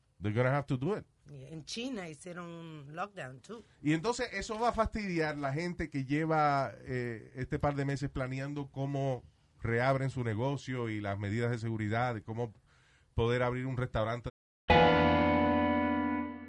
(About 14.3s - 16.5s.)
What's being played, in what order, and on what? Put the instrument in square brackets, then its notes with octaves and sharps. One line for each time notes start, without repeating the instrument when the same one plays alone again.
[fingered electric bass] F2 E3 [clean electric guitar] A#3 B3 D4 [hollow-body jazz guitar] B4 F5 G#5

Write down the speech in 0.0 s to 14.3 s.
they're gonna have to do it. Yeah, En China hicieron un lockdown, too. Y entonces eso va a fastidiar la gente que lleva eh, este par de meses planeando cómo reabren su negocio y las medidas de seguridad, y cómo poder abrir un restaurante